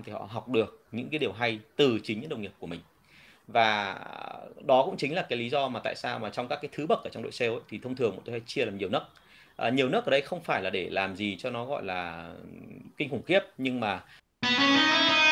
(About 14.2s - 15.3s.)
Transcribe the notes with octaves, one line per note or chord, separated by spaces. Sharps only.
B3
C#4
D#4
E4
D#4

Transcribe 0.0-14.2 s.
thì họ học được những cái điều hay từ chính những đồng nghiệp của mình. Và đó cũng chính là cái lý do mà tại sao mà trong các cái thứ bậc ở trong đội sale ấy, thì thông thường tôi hay chia làm nhiều nấc. À, nhiều nấc ở đây không phải là để làm gì cho nó gọi là kinh khủng khiếp nhưng mà